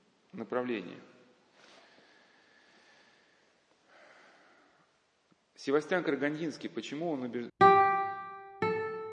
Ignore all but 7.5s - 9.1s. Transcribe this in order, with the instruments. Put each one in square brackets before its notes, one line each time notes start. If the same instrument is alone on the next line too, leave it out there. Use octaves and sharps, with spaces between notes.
[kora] G4
A4